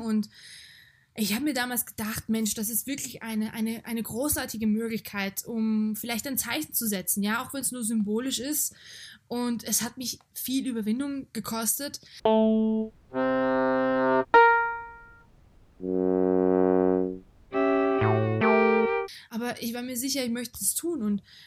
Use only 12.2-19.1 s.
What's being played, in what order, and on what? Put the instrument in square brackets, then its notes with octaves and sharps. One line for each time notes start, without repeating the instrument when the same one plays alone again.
[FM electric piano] A3
[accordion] C3
[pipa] A#4
[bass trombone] F#2
[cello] C#4 E5 [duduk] G4
[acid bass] A2 [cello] F#4
[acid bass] A3 [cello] G4 [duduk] A#4